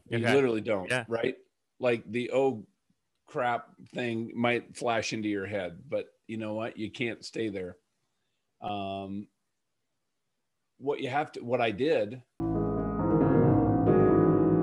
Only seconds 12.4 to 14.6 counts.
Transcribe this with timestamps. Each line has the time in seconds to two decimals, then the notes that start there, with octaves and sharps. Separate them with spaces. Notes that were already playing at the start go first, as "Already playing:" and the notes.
Already playing: A1 E3
12.55 G#3
12.78 G#3
12.99 G#2 E3
13.10 D#3
13.21 C#3 E3
13.31 B2 D#3
13.42 A1
13.65 A1
13.86 D#3 F#3 G#3
14.09 E3
14.31 E3